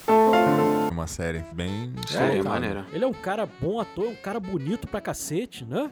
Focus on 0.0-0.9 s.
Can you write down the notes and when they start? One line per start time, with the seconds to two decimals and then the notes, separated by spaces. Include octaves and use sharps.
0.08 A3 A4 A5
0.27 C4
0.33 F4 F5
0.46 D3
0.58 A4
0.63 D3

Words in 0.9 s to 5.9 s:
Uma série bem. Seria cara. maneiro. Ele é um cara bom ator, um cara bonito pra cacete, né?